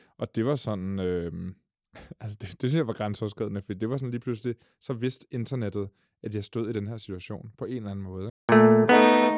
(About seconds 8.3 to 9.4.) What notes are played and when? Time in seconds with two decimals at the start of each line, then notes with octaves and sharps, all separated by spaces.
8.49 A#2 A3
8.89 A3 B3 D#4